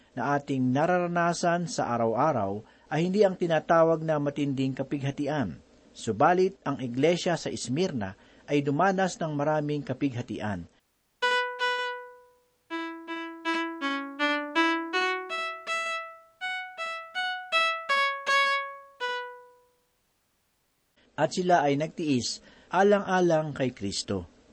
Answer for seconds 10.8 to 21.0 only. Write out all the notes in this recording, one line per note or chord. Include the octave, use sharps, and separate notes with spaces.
B4
B4
E4
E4
E4
C#4
D4
E4
F#4
E5
E5
F#5
E5
F#5
E5
C#5
C#5
B4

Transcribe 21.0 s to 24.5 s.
at sila ay nagtiis alang-alang kay Kristo.